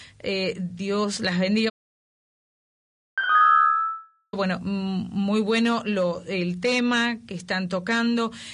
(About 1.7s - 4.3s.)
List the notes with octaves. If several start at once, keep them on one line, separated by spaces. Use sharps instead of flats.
G6
F#6
D#6
G#6
E6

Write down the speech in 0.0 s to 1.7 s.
Eh, Dios las bendiga.